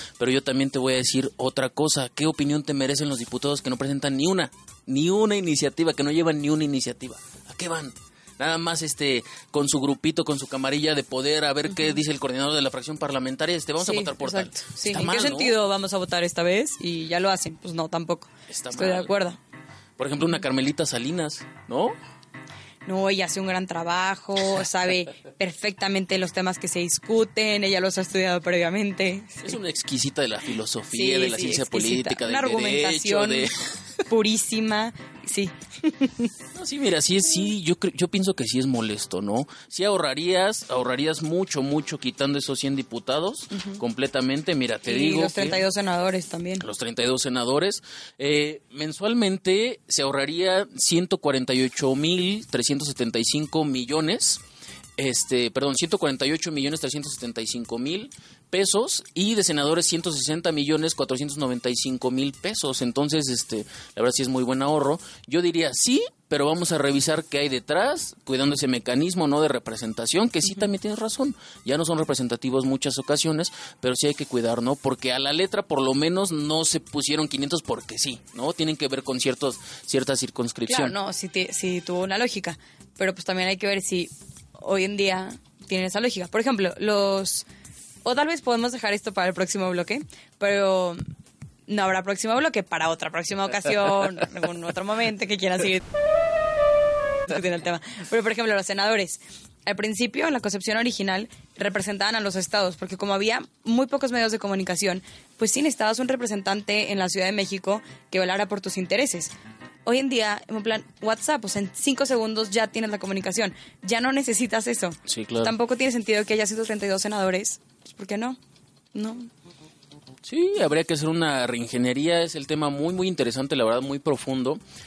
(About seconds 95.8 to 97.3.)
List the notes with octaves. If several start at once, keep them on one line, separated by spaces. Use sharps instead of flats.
D5
D#5
E5
E5
D#5
D5
C#5